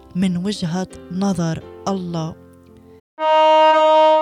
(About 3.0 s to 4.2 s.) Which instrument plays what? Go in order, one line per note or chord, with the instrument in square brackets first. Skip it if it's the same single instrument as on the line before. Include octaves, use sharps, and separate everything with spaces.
[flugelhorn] D#4
D#4